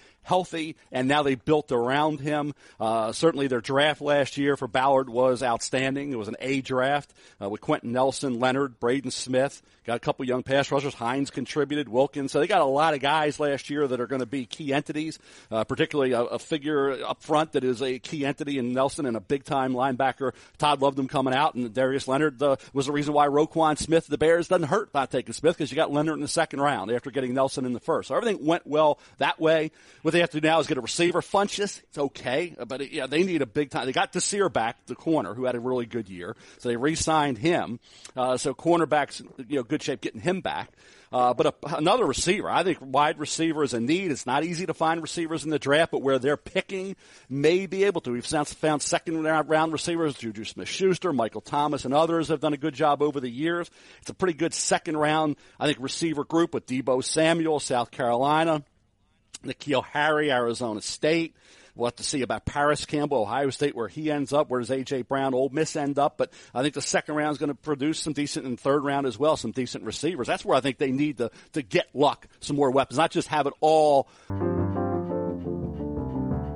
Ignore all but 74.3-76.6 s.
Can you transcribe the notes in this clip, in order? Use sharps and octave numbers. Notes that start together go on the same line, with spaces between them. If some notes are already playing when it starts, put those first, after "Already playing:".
Already playing: G2
F3 C4 G4 C5
G2
G3 C4 F4
F3
D4 A4 C5
F2
D3 F3 A3
D2
D3 A3 D4
C2
C3 G3 D4
D2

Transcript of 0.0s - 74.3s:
healthy, and now they built around him. Uh, certainly their draft last year for Ballard was outstanding. It was an A draft uh, with Quenton Nelson, Leonard, Braden Smith. Got a couple young pass rushers. Hines contributed, Wilkins. So they got a lot of guys last year that are going to be key entities, uh, particularly a, a, figure up front that is a key entity in Nelson and a big time linebacker. Todd loved him coming out, and Darius Leonard uh, was the reason why Roquan Smith, the Bears, doesn't hurt not taking Smith because you got Leonard in the second round after getting Nelson in the first. So everything went well that way. With what they have to do now is get a receiver. Funchess, it's okay, but it, yeah, they need a big time. They got Desir back, the corner, who had a really good year, so they re-signed him. Uh, so cornerbacks, you know, good shape getting him back. Uh, but a, another receiver, I think wide receiver is a need. It's not easy to find receivers in the draft, but where they're picking may be able to. We've found second round receivers, Juju Smith-Schuster, Michael Thomas, and others have done a good job over the years. It's a pretty good second round, I think, receiver group with Deebo Samuel, South Carolina. N'Keal Harry, Arizona State. We'll have to see about Parris Campbell, Ohio State, where he ends up. Where does AJ Brown, Ole Miss end up? But I think the second round is going to produce some decent, and third round as well, some decent receivers. That's where I think they need to to get Luck, some more weapons, not just have it all